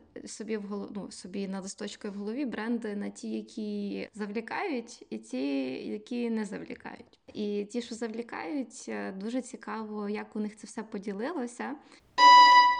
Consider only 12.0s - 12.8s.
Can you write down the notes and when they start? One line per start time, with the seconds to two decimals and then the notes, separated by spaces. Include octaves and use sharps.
12.18 B5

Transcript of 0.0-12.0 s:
собі в голову, ну, собі на листочки в голові бренди на ті, які завлікають, і ті, які не завлікають. І ті, що завлікають, е, дуже цікаво, як у них це все поділилося.